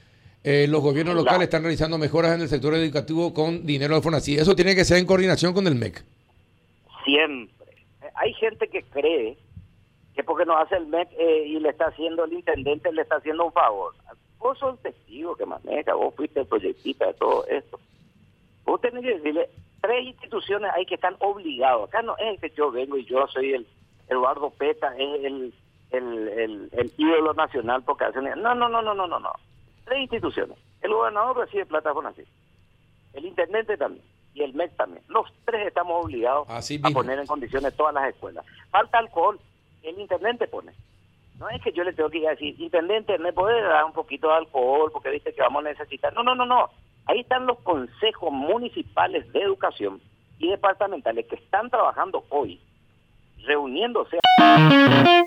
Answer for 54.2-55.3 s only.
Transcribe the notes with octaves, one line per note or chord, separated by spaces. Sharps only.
F#5
D#4 F5
D#3
C#4
B2 C#4
F4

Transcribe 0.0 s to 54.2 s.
Eh, los gobiernos locales están realizando mejoras en el sector educativo con dinero de FONACI. Eso tiene que ser en coordinación con el MEC. Siempre. Hay gente que cree que porque no hace el MEC eh, y le está haciendo el intendente, le está haciendo un favor. Vos sos el testigo que maneja, vos fuiste el proyectista de todo esto. Vos tenés que decirle, tres instituciones hay que están obligados. Acá no es que yo vengo y yo soy el Eduardo Peta, es el, el, el, ídolo nacional porque hacen... No, no, no, no, no, no, no. Tres instituciones. El gobernador recibe plata con así. El intendente también. Y el MEC también. Los tres estamos obligados a poner en condiciones todas las escuelas. Falta alcohol. El intendente pone. No es que yo le tengo que ir a decir, intendente, ¿me puede dar un poquito de alcohol? Porque viste que vamos a necesitar. No, no, no, no. Ahí están los consejos municipales de educación y departamentales que están trabajando hoy, reuniéndose.